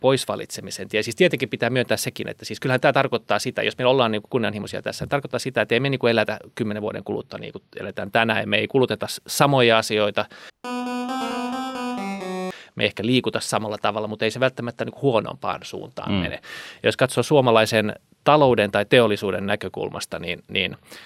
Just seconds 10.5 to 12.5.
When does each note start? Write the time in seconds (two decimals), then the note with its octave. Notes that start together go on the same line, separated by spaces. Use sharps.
10.64 B3
10.86 B3
11.09 C4
11.21 A#3
11.31 B3
11.52 C4
11.75 B3
11.97 G3
12.20 F#3